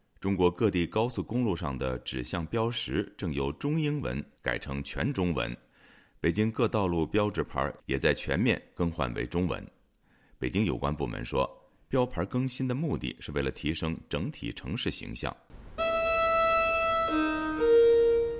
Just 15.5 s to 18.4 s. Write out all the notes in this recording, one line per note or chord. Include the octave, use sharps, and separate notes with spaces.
E5
D#4
A#4